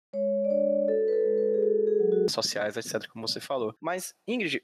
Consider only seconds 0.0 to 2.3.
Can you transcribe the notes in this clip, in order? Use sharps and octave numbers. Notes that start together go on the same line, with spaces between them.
G#3 C#5
D5
D4 C#5
F#4 A4
B4
A4
G#3
B4
G#4
F#4 A4
G#4
F#3
F#4